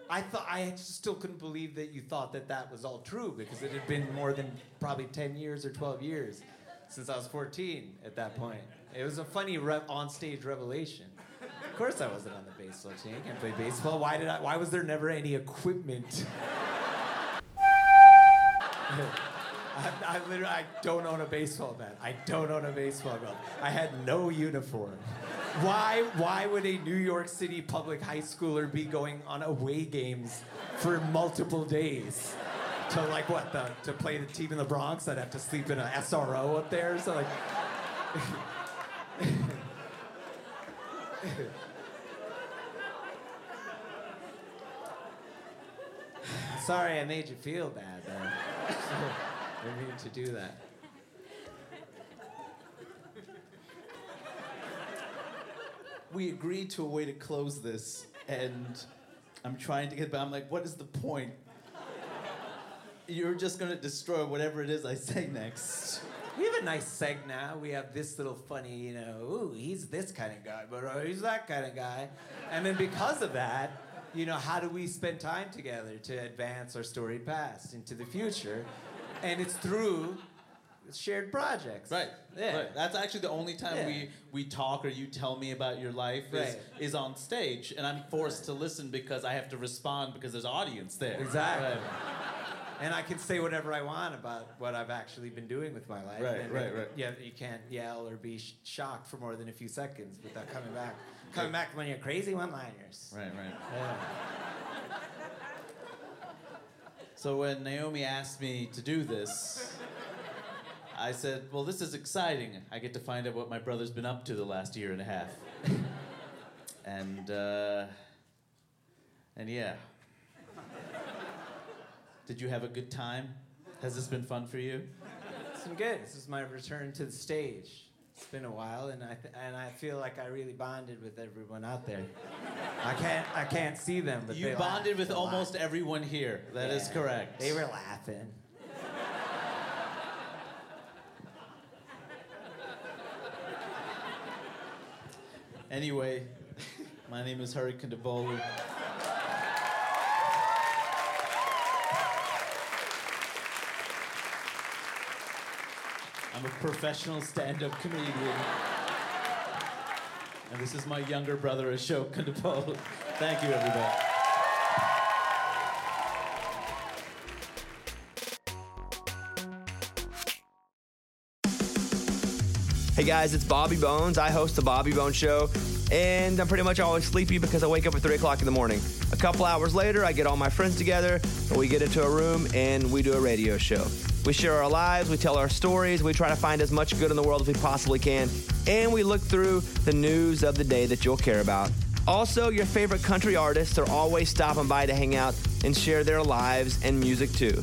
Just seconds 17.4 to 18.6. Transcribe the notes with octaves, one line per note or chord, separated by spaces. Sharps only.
G5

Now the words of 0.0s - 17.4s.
I thought I still couldn't believe that you thought that that was all true because it had been more than probably ten years or twelve years since I was fourteen at that point. It was a funny re- on-stage revelation. Of course, I wasn't on the baseball team. I can't play baseball. Why did I? Why was there never any equipment?